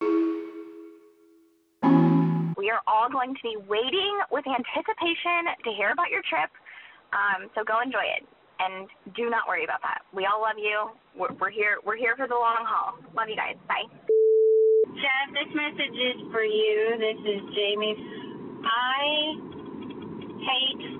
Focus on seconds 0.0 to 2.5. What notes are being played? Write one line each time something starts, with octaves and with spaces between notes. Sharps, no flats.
E4 G#4
E3 A3 B3 C#4 E4 F#4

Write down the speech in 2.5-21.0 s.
We are all going to be waiting with anticipation to hear about your trip. Um, so go enjoy it, and do not worry about that. We all love you. We're, we're here. We're here for the long haul. Love you guys. Bye. Jeff, this message is for you. This is Jamie. I hate